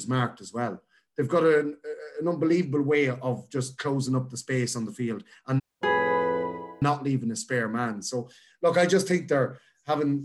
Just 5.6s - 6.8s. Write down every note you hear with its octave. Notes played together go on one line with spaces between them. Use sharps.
F2 A2 G#4 B4 B5